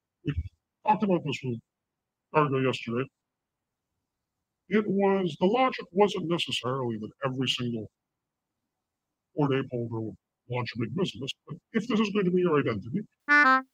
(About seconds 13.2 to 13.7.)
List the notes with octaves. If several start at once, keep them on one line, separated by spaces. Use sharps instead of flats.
D4
C4